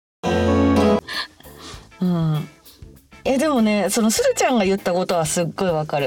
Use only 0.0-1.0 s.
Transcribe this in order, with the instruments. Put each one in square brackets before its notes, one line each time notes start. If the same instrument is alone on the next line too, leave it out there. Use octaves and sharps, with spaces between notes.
[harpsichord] F2 A2 B3
[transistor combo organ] C#4
[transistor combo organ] G#3 [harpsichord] B3 [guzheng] E4 E5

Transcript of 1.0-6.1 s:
うん。えでもねそのするちゃんが言ったことはすっごいわかる。